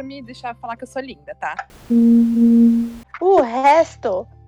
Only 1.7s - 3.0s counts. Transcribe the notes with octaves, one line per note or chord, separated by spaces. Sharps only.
A#3
A#3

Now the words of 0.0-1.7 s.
me deixar falar que eu sou linda, tá?